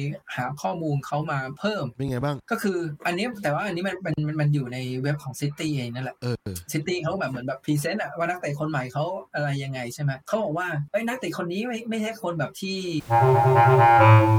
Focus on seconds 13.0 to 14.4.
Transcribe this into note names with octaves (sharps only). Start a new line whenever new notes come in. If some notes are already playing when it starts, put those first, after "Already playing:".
A#2
C3
A#2
C3
A#2
C3
A#2
A2
A2